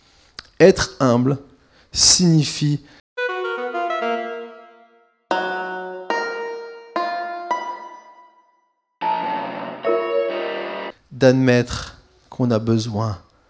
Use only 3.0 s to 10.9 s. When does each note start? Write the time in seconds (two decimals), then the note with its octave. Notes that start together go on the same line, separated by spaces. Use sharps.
3.18 B4
3.29 F#4
3.44 A#4
3.58 B3
3.74 F4
3.89 E5
4.02 A#3
5.31 F#3
6.10 A#4
6.96 F4
7.51 B5
9.02 F3 A#4 A5
9.22 F#2 C3
9.85 F4 A#4 C#5 E5
10.29 G3 D#4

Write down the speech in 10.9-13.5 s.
d'admettre qu'on a besoin